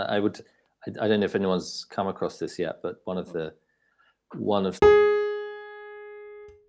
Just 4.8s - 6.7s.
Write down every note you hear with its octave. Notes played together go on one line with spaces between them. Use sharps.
G#4